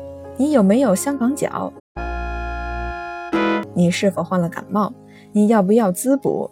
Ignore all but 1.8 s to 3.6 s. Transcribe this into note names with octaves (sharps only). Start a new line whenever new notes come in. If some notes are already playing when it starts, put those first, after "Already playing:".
A#1 F4 G#5
G#3 E4 F#4 G#4 A4 B4 D5 F5